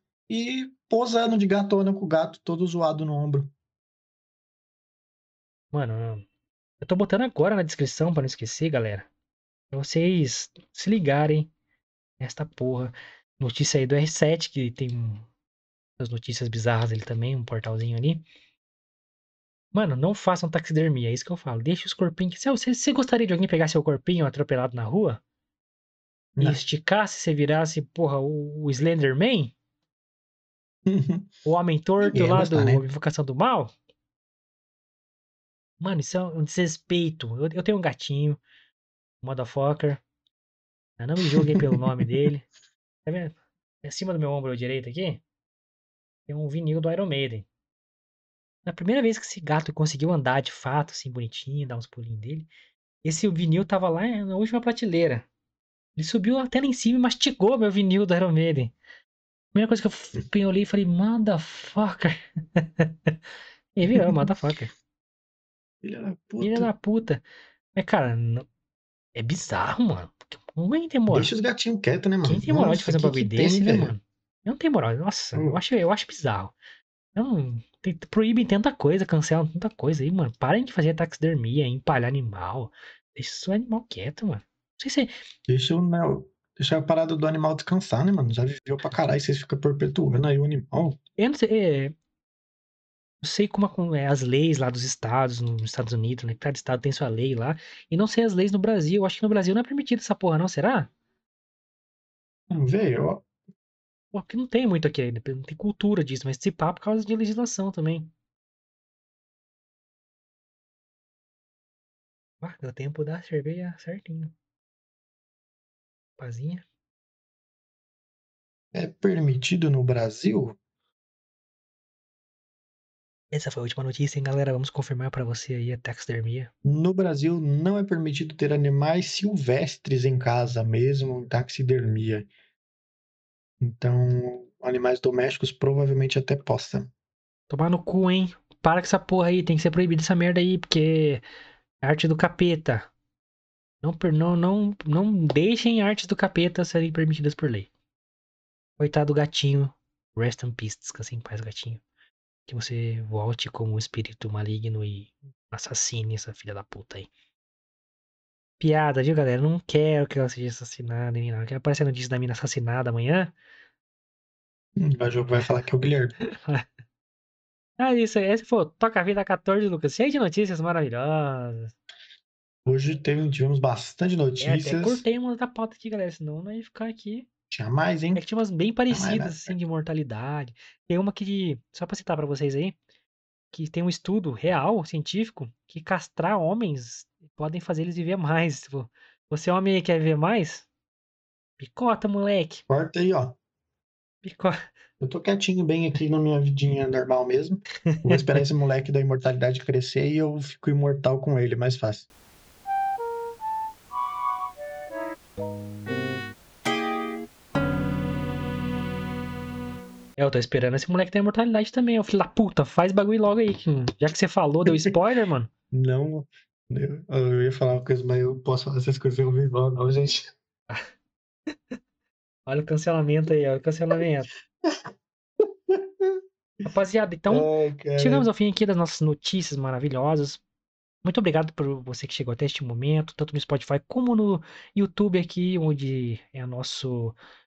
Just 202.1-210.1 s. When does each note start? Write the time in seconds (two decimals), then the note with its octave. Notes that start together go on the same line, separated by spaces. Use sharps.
202.68 G5
202.99 A#4
203.41 A5
203.91 F#5 B5 C#6 D6
204.57 D5 F#5
204.89 D#4 E4 C#5
205.38 G#2 B4 D#5 A#5
205.87 C3 B3 F#4 A#4
206.65 A#3 E4 G4 G#4 D#5
207.55 F1 D3 F#3 B3 C#4